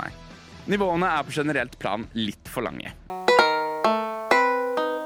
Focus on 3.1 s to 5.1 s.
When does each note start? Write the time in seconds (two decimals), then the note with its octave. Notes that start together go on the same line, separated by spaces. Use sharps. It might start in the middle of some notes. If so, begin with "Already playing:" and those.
Already playing: F#3
3.28 B4
3.39 D#3 A#4
3.84 A3
4.31 C4 B4
4.77 D#4